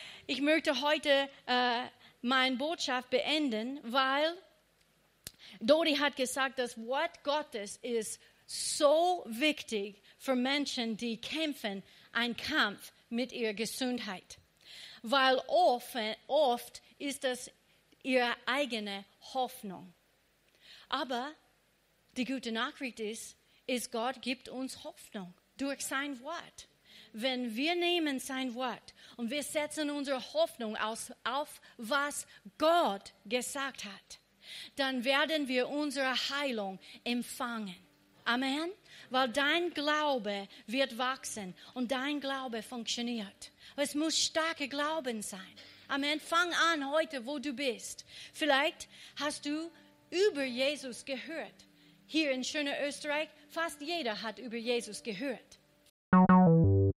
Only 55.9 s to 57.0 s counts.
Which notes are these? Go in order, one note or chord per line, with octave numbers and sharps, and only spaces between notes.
F#3
F#3
E3
G2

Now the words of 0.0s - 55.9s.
ich möchte heute äh, meine Botschaft beenden, weil Dodi hat gesagt, das Wort Gottes ist so wichtig für Menschen, die kämpfen, einen Kampf mit ihrer Gesundheit. Weil oft, oft ist das ihre eigene Hoffnung. Aber die gute Nachricht ist, ist, Gott gibt uns Hoffnung durch sein Wort. Wenn wir nehmen sein Wort und wir setzen unsere Hoffnung aus, auf, was Gott gesagt hat, dann werden wir unsere Heilung empfangen. Amen. Weil dein Glaube wird wachsen und dein Glaube funktioniert. Es muss starke Glauben sein. Amen. Fang an heute, wo du bist. Vielleicht hast du über Jesus gehört. Hier in schöner Österreich, fast jeder hat über Jesus gehört.